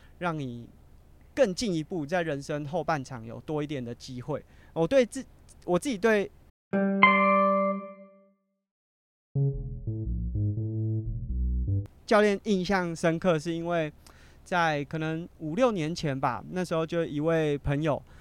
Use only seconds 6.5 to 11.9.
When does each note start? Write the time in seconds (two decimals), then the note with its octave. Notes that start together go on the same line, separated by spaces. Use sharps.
6.73 G3
7.03 D5 C6
9.35 C#3
9.53 E1
9.87 A2
10.05 A#1
10.35 G#2
10.57 A2
11.05 E1
11.29 B1
11.67 G2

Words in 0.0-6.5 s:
让你更进一步在人生后半场有多一点的机会。我对自我自己对